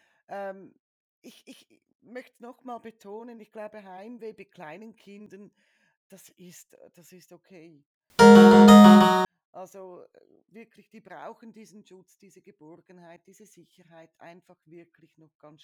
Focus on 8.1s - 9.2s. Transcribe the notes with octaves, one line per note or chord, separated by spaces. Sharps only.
G#2 A#4
F#3
G#2
G#2 D#5
F#3
F#3